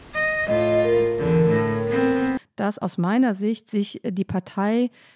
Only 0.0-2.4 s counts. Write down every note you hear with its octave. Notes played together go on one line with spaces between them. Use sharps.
D#5
A2 F4 D#5
A#4
E2 D3
A2
B3 C4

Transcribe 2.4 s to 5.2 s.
dass aus meiner Sicht sich die Partei